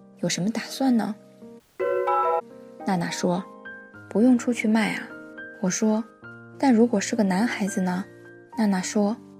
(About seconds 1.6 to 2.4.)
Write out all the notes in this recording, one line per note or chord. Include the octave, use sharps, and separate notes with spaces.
F#4 B4 C#5
G#5 B5 E6
B4 E5